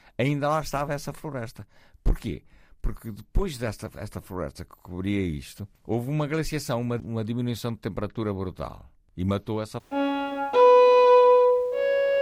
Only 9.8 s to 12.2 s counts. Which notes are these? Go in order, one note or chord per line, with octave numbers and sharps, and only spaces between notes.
C#4
B4
C#5